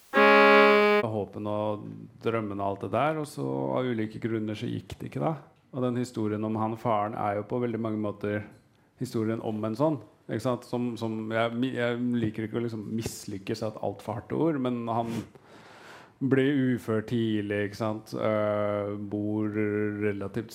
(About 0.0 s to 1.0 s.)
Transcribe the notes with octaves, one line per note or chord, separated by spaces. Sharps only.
G#3 C#4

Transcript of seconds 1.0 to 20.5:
håpene og drømmene og alt det der, og så av ulike grunner så gikk det ikke, da. Og den historien om han faren er jo på veldig mange måter historien om en sånn. Som, som jeg, jeg liker ikke å liksom mislykkes, av et altfor hardt ord, men han blir ufør tidlig. Eh, bor relativt